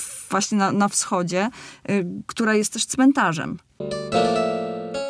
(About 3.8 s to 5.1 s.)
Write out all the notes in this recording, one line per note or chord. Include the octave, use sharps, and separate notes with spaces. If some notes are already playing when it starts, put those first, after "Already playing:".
Already playing: D2 G3
D5
A2 F3 A#3 D4 E5
D5
E5
C#4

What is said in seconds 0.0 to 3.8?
właśnie na, na wschodzie, y, która jest też cmentarzem.